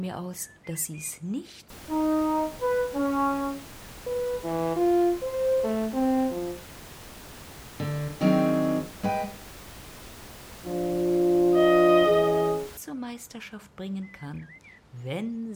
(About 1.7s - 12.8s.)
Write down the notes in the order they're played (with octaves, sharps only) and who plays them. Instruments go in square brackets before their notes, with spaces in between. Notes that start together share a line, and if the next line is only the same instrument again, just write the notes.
[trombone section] D#4
B4
C#4
[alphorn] B4
E3
F4
C5
A3
C4
F3
[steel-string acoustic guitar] D3
D#3 F#3 C4 D4 D#4 G#4
G#3 B4 G5
[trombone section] F3 D4 F4
[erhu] D#5
[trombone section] E3 C#4 G#4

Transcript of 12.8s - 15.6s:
zur Meisterschaft bringen kann, wenn